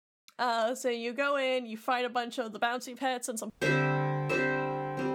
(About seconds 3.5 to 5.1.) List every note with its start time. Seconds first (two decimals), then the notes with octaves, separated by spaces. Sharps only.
3.61 D3 G3 C4 C5 E5
4.29 D3 G3 C4 C5 E5
4.97 G3 C4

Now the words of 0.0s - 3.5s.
Uh, so you go in, you fight a bunch of the bouncy pets and some